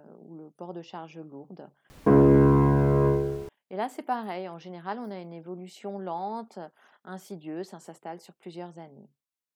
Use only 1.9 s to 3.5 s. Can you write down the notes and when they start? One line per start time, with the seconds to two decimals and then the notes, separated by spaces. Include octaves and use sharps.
2.06 C#2